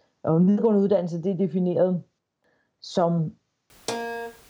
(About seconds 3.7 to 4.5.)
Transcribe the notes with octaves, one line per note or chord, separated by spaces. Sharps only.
A#3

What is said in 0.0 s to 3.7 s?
Og en videregående uddannelse, det er defineret som